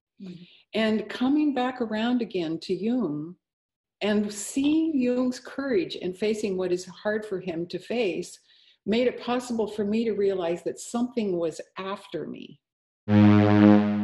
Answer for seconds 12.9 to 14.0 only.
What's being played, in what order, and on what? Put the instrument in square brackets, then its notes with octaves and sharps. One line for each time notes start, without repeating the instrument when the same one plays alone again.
[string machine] G#2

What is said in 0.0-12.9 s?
Mm-hmm. And coming back around again to Jung and seeing Jung's courage in facing what is hard for him to face made it possible for me to realize that something was after me.